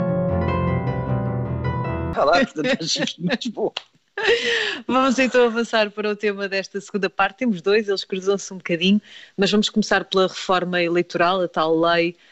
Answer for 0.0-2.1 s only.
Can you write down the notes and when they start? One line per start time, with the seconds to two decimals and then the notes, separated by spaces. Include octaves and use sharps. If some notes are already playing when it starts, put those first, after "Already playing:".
Already playing: C3 F3 A3 C#5
0.08 G1
0.28 F2 C3 F3 A3
0.41 B4
0.47 C2 C5
0.66 B2 G3 C4 B4
0.86 C2 B4
1.06 B2 G3 C4
1.25 F1
1.45 E2 B2
1.64 F1 B4
1.84 E2 B2 E5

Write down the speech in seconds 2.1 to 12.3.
radar, portanto acho muito bom. Vamos então avançar para o tema desta segunda parte. Temos dois, eles cruzam-se um bocadinho, mas vamos começar pela reforma eleitoral, a tal lei